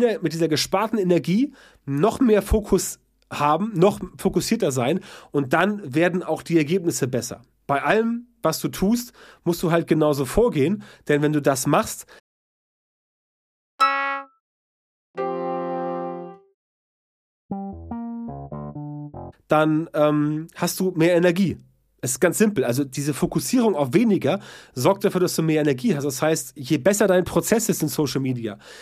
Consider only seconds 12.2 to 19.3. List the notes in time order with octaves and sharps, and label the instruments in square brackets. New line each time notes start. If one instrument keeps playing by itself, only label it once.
[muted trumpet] C#4 [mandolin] E6
[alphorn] F3 [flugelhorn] C4 [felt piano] G4 C5
[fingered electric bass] G3
E2
A#3
C#2
D2
D3
F1